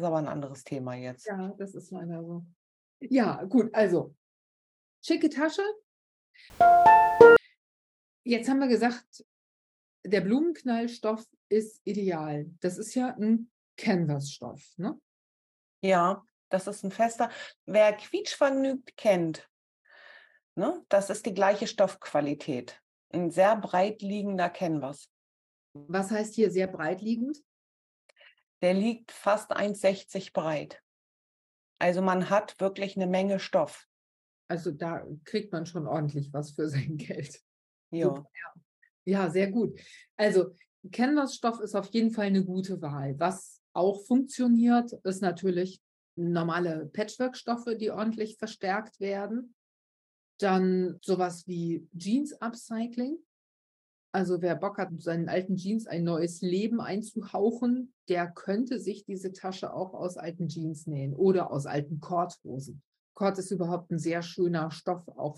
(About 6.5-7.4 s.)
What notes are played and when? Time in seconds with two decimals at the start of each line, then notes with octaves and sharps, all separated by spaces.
6.61 F5
6.86 A5
7.21 A#4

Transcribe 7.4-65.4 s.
Jetzt haben wir gesagt, der Blumenknallstoff ist ideal. Das ist ja ein Canvas-Stoff, ne? Ja, das ist ein fester. Wer quietschvergnügt kennt, ne, das ist die gleiche Stoffqualität. Ein sehr breit liegender Canvas. Was heißt hier sehr breit liegend? Der liegt fast 1,60 breit. Also man hat wirklich eine Menge Stoff. Also da kriegt man schon ordentlich was für sein Geld. Ja. Ja, sehr gut. Also Canvas-Stoff ist auf jeden Fall eine gute Wahl. Was auch funktioniert, ist natürlich normale Patchwork-Stoffe, die ordentlich verstärkt werden. Dann sowas wie Jeans-Upcycling. Also wer Bock hat, seinen alten Jeans ein neues Leben einzuhauchen, der könnte sich diese Tasche auch aus alten Jeans nähen oder aus alten Korthosen. Kord ist überhaupt ein sehr schöner Stoff auch